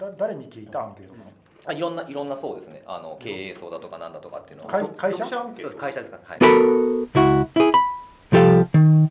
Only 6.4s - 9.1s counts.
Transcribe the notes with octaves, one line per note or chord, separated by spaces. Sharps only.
B3 F#4 A4 A#4 G#5 B5
C#2 E4 F#4
E4 G#4
B5
C2 F3 G4 A4 F5
D#3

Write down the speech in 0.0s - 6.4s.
だ誰に聞いたアンケートなの？あいろんないろんなそうですね。あの経営層だとかなんだとかっていうのを。会会社？読者アンケート。そうです会社ですか。はい。